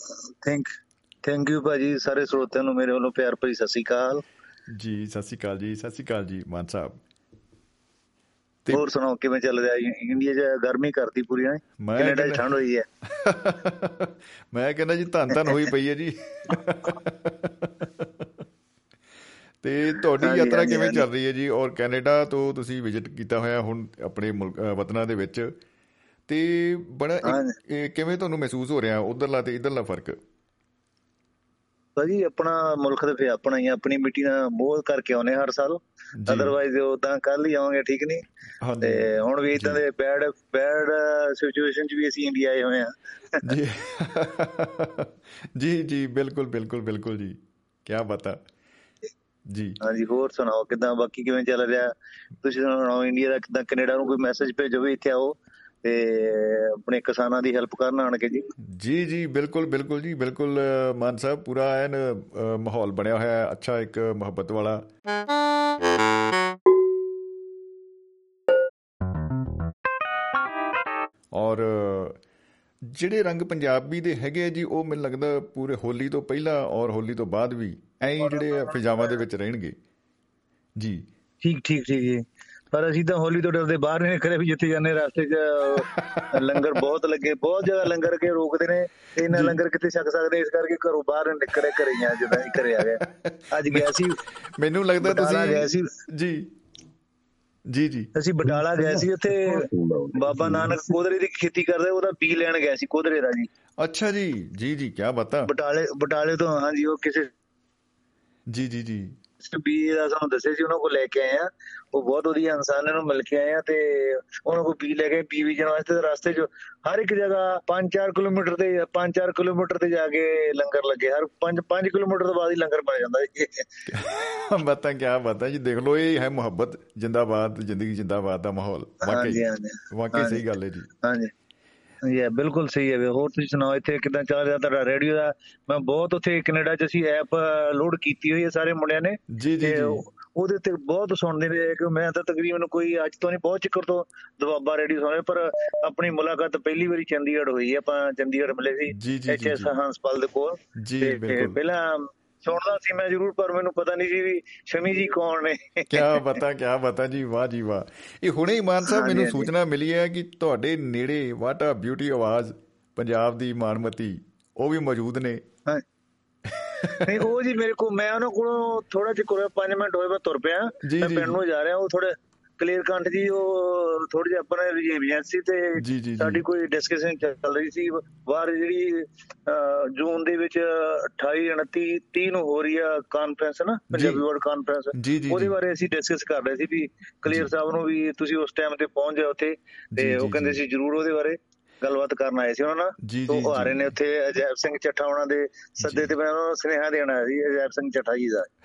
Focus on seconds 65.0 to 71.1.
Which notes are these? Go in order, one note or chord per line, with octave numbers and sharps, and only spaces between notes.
G#3
D4
F2
A2
F#3
F#4
C5
F#2
D#2
C3
D#1
E2
C5
D#5 F#5
C4 C#6 F6
D#4 E4 G4
B4 C5 D#5 F5
D#4 G4 A4 C#5 D#5